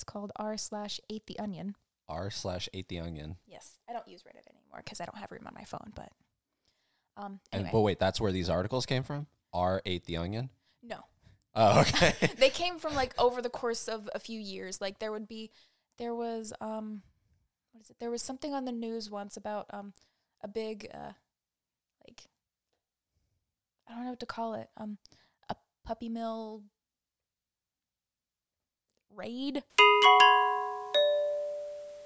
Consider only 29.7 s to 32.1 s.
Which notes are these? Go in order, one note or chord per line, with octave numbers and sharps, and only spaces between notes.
G#4 B5 D#6 C7 D#7 F7
F#5 B5 C#6 C7 F#7
B5 C6 G#6 F7
D5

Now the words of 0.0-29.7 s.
called r slash ate the onion. R slash ate the onion. Yes, I don't use Reddit anymore because I don't have room on my phone. But um, And but wait, that's where these articles came from? R ate the onion? no, Oh, okay. they came from like over the course of a few years. Like there would be, there was um, what is it? There was something on the news once about um, a big uh, like I don't know what to call it. Um, a puppy mill raid.